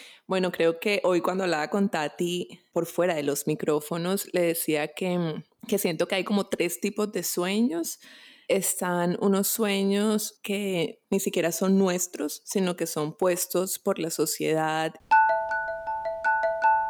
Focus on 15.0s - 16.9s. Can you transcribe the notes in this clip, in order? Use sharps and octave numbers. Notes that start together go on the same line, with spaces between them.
A5 F#6
E5
A5 F#6
E5
A5 F#6
E5
A5 F#6
E5
A5 F#6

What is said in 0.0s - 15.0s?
Bueno, creo que hoy cuando hablaba con Tati por fuera de los micrófonos, le decía que, mm, que siento que hay como tres tipos de sueños están unos sueños que ni siquiera son nuestros, sino que son puestos por la sociedad